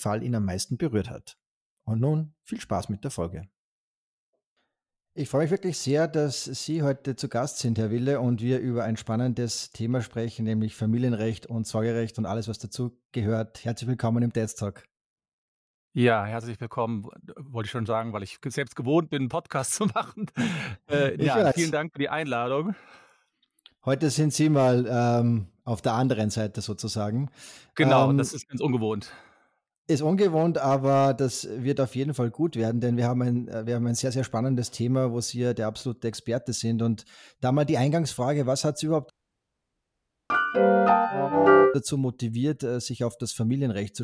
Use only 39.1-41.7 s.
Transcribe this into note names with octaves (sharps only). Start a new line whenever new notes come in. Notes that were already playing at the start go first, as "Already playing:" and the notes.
D6 F6 F#6
G3 A#3 B4 C5
G5 A5 D#6
C#3 G3
G2 E3 D4
G4 C5 F6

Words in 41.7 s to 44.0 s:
dazu motiviert, äh, sich auf das Familienrecht zu